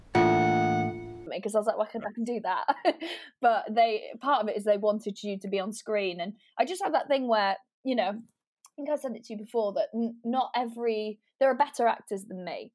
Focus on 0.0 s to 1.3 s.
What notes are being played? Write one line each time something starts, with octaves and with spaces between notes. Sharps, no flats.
A2 E3 A#3 D4 F4 F#5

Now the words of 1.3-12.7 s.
me because I was like, well, I can, I can do that. but they part of it is they wanted you to be on screen, and I just have that thing where you know I think I said it to you before that n- not every there are better actors than me.